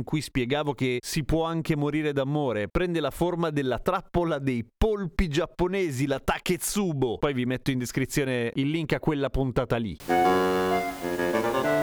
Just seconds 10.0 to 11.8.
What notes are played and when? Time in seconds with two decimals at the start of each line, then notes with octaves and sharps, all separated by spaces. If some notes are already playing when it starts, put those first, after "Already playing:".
10.09 F2 F#5
10.24 F#2
10.71 F5
11.02 F2
11.18 F2
11.33 A2 D5
11.43 A#2 D5
11.53 C3 C#5
11.64 D3 E5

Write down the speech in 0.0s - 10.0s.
cui spiegavo che si può anche morire d'amore. Prende la forma della trappola dei polpi giapponesi, la Taketsubo. Poi vi metto in descrizione il link a quella puntata lì.